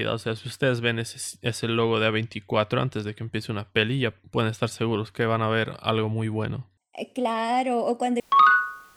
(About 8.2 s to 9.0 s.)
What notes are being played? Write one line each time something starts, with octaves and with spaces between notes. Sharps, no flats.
C#6
D#6
F#6